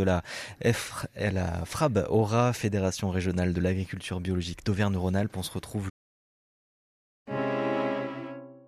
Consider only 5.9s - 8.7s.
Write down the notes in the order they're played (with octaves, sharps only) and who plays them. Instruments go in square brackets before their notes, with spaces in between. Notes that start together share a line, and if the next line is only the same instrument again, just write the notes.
[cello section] C3 E4 [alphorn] G#3 [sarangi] C#4